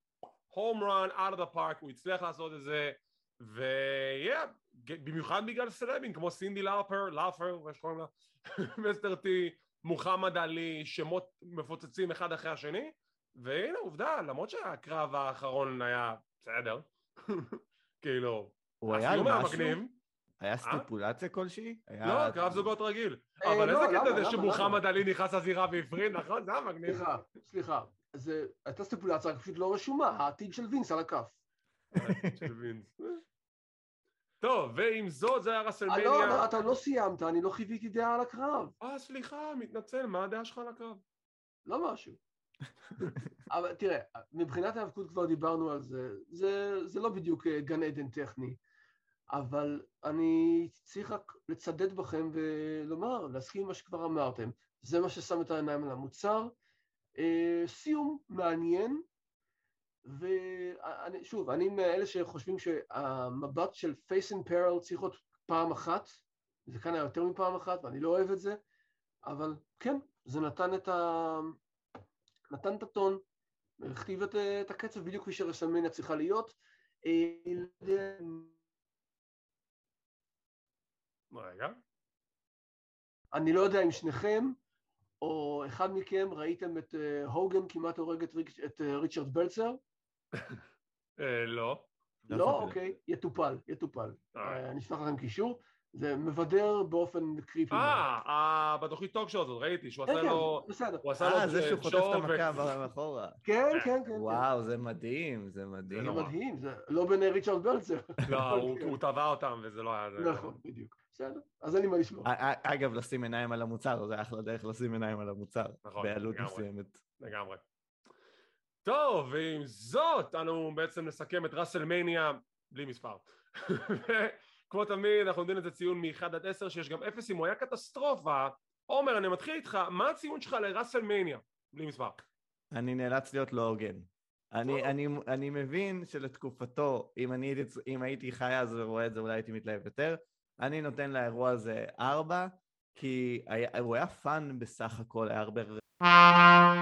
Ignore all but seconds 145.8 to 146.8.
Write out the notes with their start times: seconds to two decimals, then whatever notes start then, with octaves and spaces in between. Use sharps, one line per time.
146.02 F3
146.33 F3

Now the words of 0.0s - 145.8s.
הום רן, out of the park, הוא הצליח לעשות את זה, ויהיה, במיוחד בגלל סלבים כמו סינדי לאופר, לאופר, מה שקוראים לה, מסטר טי, מוחמד עלי, שמות מפוצצים אחד אחרי השני, והנה עובדה, למרות שהקרב האחרון היה בסדר, כאילו, הוא היה משהו? היה סטיפולציה כלשהי? לא, קרב זוגות רגיל. אה, אבל לא, איזה קטע זה שמוחמד עלי נכנס לזירה והפריד, נכון? זה היה מגניב. סליחה, סליחה. זה הייתה סטיפולציה, רק פשוט לא רשומה, העתיד של וינס על הכף. טוב, ועם זאת זה היה רסלמניה... לא, אתה לא סיימת, אני לא חיוויתי דעה על הקרב. אה, סליחה, מתנצל, מה הדעה שלך על הקרב? לא משהו. אבל תראה, מבחינת ההאבקות כבר דיברנו על זה, זה, זה לא בדיוק אה, גן עדן טכני, אבל אני צריך רק לצדד בכם ולומר, להסכים עם מה שכבר אמרתם. זה מה ששם את העיניים על המוצר. אה, סיום מעניין, ושוב, אני מאלה שחושבים שהמבט של face in peril צריך להיות פעם אחת, זה כאן היה יותר מפעם אחת ואני לא אוהב את זה, אבל כן, זה נתן את, ה... נתן את הטון, הכתיב את, את הקצב בדיוק כפי שרסלמניה צריכה להיות. רגע. אני לא יודע אם שניכם או אחד מכם ראיתם את אה, הוגן כמעט הורג את אה, ריצ'רד בלצר? אה, לא. לא? אוקיי, יטופל, יטופל. אני אשלח לכם קישור. זה מבדר באופן קריפי. אה, בתוכנית טוק שלו הזאת, ראיתי, שהוא עשה כן, לו... בסדר. הוא עשה לו אה, זה שהוא חוטף את המכה מאחורה. כן, כן, כן. וואו, זה מדהים, זה מדהים. זה מדהים, זה לא בעיני ריצ'רד בלצר. לא, הוא טבע אותם וזה לא היה... נכון, בדיוק. בסדר, אז אין לי מה לשמוע. אגב, לשים עיניים על המוצר, זה אחלה דרך לשים עיניים על המוצר. נכון, בעלות מסוימת. לגמרי. טוב, ועם זאת, אנו בעצם נסכם את ראסלמניה בלי מספר. כמו תמיד, אנחנו נותנים לזה ציון מ-1 עד 10, שיש גם 0 אם הוא היה קטסטרופה. עומר, אני מתחיל איתך, מה הציון שלך לראסלמניה? בלי מספר. אני נאלץ להיות לא הוגן. אני, אני, אני מבין שלתקופתו, אם, אני, אם הייתי חי אז ורואה את זה, אולי הייתי מתלהב יותר. אני נותן לאירוע הזה ארבע, כי היה, הוא היה fun בסך הכל, היה הרבה